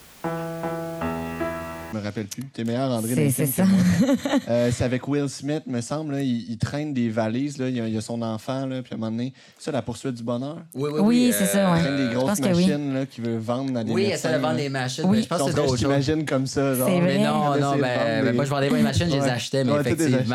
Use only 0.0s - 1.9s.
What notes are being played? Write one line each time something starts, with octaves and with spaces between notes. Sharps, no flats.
E3
E3
E2
E4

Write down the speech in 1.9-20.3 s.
me rappelle plus. T'es meilleur, André. C'est ça. Euh, c'est avec Will Smith, me semble. Là, il, il traîne des valises. Là, il, y a, il a son enfant, là, puis à un moment donné, ça, la poursuite du bonheur? Oui, Oui, c'est ça, ouais. Il traîne des grosses que oui. machines là, qu'il veut vendre à des Oui, médecins. essaie de vendre là. des machines, Oui. mais je pense que c'est t'imagine comme ça. Genre, C'est vrai. Mais non, non, ben, ben, des- moi, je vendais pas les machines, je les achetais, mais Ouais, effectivement,